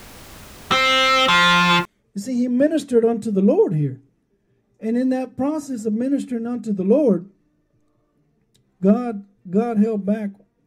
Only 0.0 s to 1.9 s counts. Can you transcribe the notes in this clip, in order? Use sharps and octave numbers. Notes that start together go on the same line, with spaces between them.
C4
F3